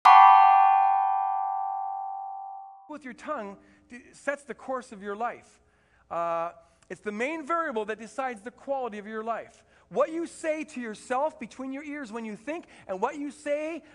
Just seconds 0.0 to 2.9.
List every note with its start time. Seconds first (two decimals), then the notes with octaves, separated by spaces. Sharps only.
0.05 F#5 G5 A5 B5 C#6 D6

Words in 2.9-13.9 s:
with your tongue sets the course of your life. Uh, it's the main variable that decides the quality of your life. What you say to yourself between your ears when you think, and what you say